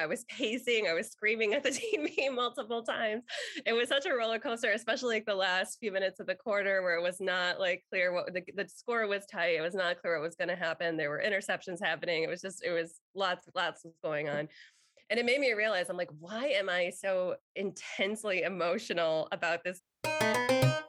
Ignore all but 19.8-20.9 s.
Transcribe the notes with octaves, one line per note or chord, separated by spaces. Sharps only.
D#4
A3
B3
C4
C3 D#4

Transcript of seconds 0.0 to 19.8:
I was pacing, I was screaming at the TV multiple times. It was such a roller coaster, especially like the last few minutes of the quarter where it was not like clear what the, the score was tight. It was not clear what was going to happen. There were interceptions happening. It was just, it was lots, lots was going on. And it made me realize I'm like, why am I so intensely emotional about this